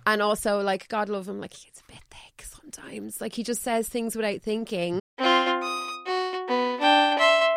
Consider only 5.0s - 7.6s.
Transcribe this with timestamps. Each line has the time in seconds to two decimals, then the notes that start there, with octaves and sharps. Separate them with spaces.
5.19 C4 F4
5.62 D#6
6.06 F#4
6.48 B3
6.80 D4 G5
7.19 E5 C6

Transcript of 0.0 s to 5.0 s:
And also like God love him, like he's a bit thick sometimes. Like he just says things without thinking.